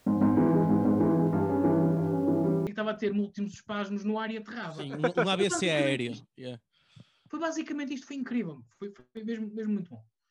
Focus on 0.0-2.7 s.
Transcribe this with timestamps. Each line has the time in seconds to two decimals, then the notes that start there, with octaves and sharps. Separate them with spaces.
0.06 G#2
0.21 G#2
0.37 E3
0.54 G#3
0.69 G#2
0.85 G#2
1.00 E3
1.17 G#3
1.33 G2
1.49 C#4
1.64 E3
1.80 G3
1.96 G2
2.12 C#4
2.28 E3
2.43 G3